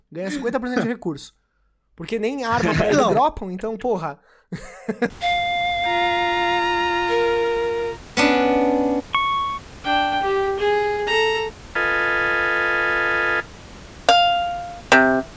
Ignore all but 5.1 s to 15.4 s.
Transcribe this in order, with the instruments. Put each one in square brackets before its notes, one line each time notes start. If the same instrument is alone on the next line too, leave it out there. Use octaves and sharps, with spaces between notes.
[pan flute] F5
[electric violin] F4 A#5
[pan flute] A#4
[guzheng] B3 C#4 D4
[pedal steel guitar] C#6
[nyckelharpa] D4 G5
G4
G#4
A4 A#5
[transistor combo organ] F4 A4 B4 D#5 F5 G#5
[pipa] F5
C3